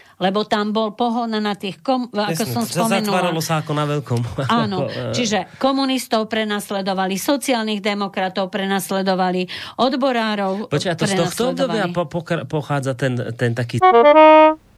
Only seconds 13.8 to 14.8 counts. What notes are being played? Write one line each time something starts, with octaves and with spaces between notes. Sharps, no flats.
F#4
A#3
D4
D#4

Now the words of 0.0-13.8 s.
Lebo tam bol pohon na tých, kom, ako som spomenula. Zatváralo sa ako na veľkom. Áno, čiže komunistov prenasledovali, sociálnych demokratov prenasledovali, odborárov Počkaj, to z tohto obdobia po, po, pochádza ten, ten taký